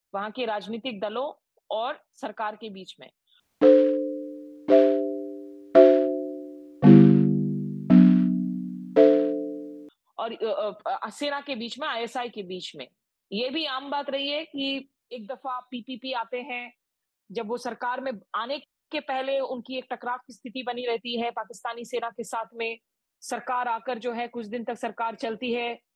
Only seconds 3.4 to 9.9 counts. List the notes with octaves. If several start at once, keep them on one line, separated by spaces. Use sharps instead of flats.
D4 A4 C5
D4 G4 C5 E5
D4 F#4 C5 E5
D3 G3 B3 E4 G4
F#3 B3 D4
D4 A4 C5 E5